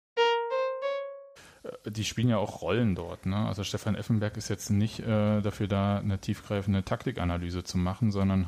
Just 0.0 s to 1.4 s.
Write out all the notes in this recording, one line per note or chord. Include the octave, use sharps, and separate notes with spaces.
A#4
C5
C#5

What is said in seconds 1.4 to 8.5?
äh, die spielen ja auch Rollen dort. Ne? Also Stefan Effenberg ist jetzt nicht äh, dafür da, eine tiefgreifende Taktikanalyse zu machen, sondern